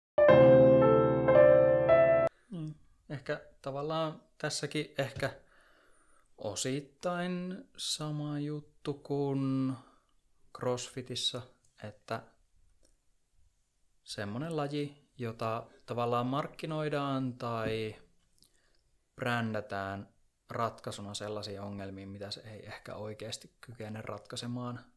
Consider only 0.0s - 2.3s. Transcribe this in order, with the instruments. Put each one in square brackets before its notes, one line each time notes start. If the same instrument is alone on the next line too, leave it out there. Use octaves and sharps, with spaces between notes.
[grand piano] D5
D2 C3 E3 C5
A4
C5
D5
E5